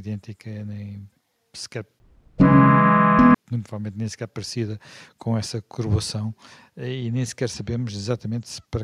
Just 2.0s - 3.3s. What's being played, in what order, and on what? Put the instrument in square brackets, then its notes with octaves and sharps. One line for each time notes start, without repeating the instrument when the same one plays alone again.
[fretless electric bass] C#3 F#3 C#4 [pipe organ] E3 G#3
[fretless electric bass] B3